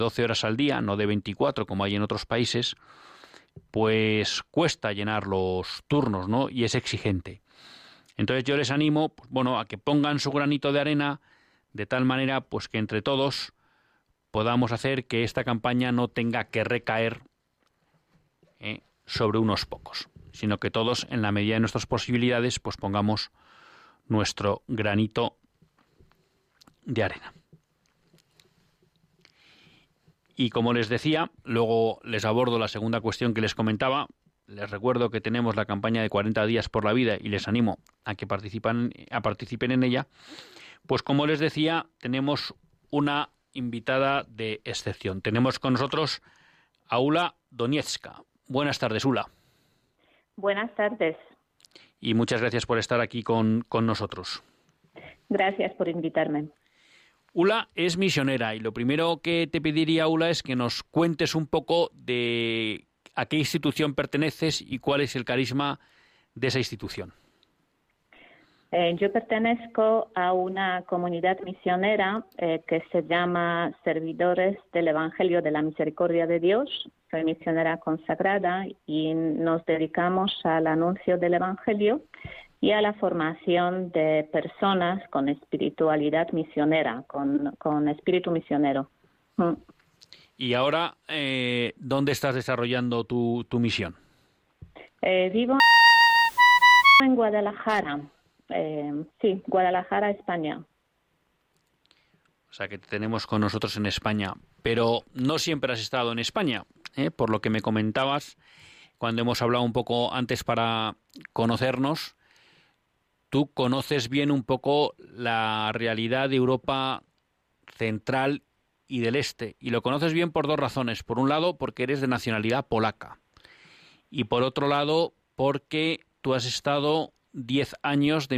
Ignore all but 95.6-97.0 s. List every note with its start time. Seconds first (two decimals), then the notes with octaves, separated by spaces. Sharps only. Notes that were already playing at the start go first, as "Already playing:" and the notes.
Already playing: A#5
96.37 B5
96.61 B5
96.84 C#6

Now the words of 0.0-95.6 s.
12 horas al día, no de 24 como hay en otros países, pues cuesta llenar los turnos, ¿no? Y es exigente. Entonces yo les animo, pues, bueno, a que pongan su granito de arena de tal manera, pues que entre todos podamos hacer que esta campaña no tenga que recaer ¿eh? Sobre unos pocos, sino que todos, en la medida de nuestras posibilidades, pues pongamos nuestro granito de arena. Y como les decía, luego les abordo la segunda cuestión que les comentaba. Les recuerdo que tenemos la campaña de 40 días por la vida y les animo a que participen, a participen en ella. Pues como les decía, tenemos una invitada de excepción. Tenemos con nosotros a Ula Doniecka. Buenas tardes, Ula. Buenas tardes. Y muchas gracias por estar aquí con, con nosotros. Gracias por invitarme. Ula es misionera y lo primero que te pediría, Ula, es que nos cuentes un poco de a qué institución perteneces y cuál es el carisma de esa institución. Eh, yo pertenezco a una comunidad misionera eh, que se llama Servidores del Evangelio de la Misericordia de Dios. Soy misionera consagrada y nos dedicamos al anuncio del Evangelio y a la formación de personas con espiritualidad misionera, con, espíritu misionero. Mm. Y ahora, eh, ¿dónde estás desarrollando tu, tu misión? Eh, vivo